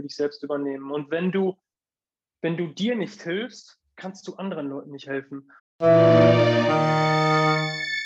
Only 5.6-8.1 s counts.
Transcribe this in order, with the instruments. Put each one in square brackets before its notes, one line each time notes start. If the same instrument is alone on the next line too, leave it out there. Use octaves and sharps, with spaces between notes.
[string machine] A#2 D#4 D5 [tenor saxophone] E3
[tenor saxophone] D#3 [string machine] A6 C#7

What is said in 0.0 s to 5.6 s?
dich selbst übernehmen. Und wenn du, wenn du dir nicht hilfst, kannst du anderen Leuten nicht helfen.